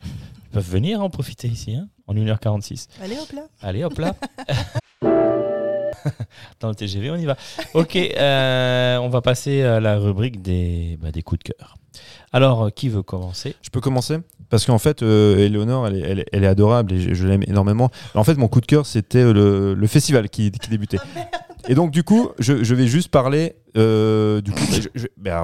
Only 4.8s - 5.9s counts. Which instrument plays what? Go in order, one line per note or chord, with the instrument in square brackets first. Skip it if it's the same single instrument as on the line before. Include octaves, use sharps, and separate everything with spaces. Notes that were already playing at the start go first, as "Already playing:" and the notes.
[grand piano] B2 A3 E4 G4 E5 [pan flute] D5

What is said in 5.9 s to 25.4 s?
Dans le TGV, on y va. Ok, euh, on va passer à la rubrique des, bah, des coups de cœur. Alors, euh, qui veut commencer? Je peux commencer? Parce qu'en fait, euh, Éléonore, elle est, elle est- elle est adorable et je, je l'aime énormément. En fait, mon coup de cœur, c'était le, le festival qui, qui débutait. et donc, du coup, je, je vais juste parler, euh, du coup, je- je- ben,